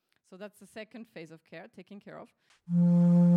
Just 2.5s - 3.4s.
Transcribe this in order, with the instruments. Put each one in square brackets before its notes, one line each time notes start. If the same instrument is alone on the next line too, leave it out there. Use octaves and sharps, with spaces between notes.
[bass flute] F3